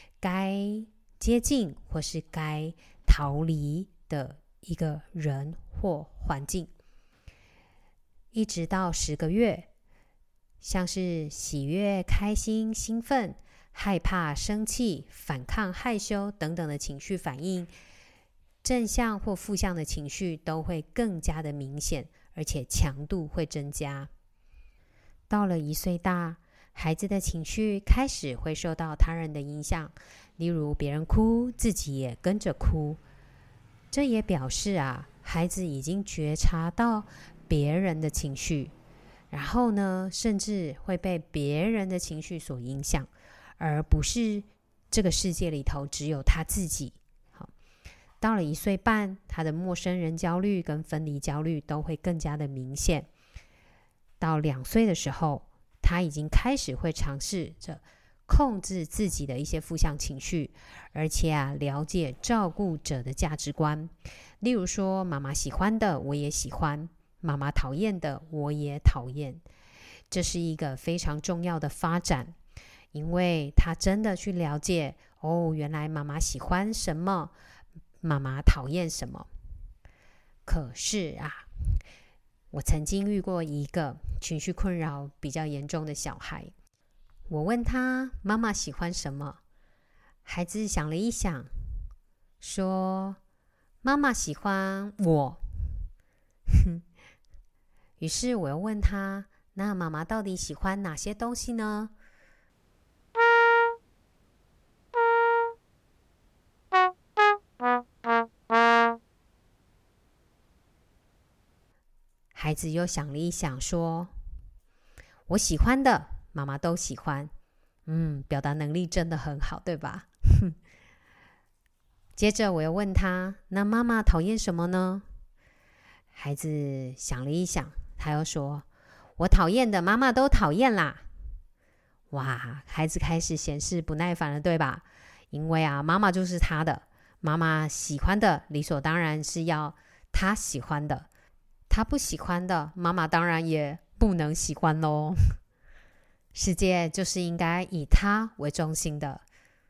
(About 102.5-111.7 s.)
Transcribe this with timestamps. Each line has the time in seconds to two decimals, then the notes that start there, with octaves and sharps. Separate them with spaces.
103.18 A#4
104.95 A#4
106.73 F#4
107.18 G#4
107.62 B3
108.06 A#3
108.51 A#3